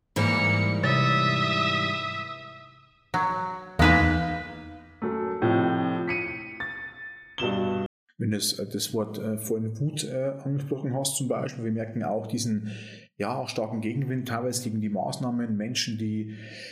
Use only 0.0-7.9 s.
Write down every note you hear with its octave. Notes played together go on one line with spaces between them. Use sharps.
G#2 E3 G3 A#3 C#7
C3 C#5 E5 D#6 A6
F#3
E2 G#3 A#3 D#4 A#4 B4
F#2 A3
F2 A2 C3 F3
B6 C#7 D#7
A6
G2 B2 E7 G7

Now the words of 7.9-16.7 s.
wenn du das, äh, das Wort äh, vorhin Wut äh, angesprochen hast zum Beispiel, wir merken auch diesen ja auch starken Gegenwind teilweise gegen die Maßnahmen, Menschen, die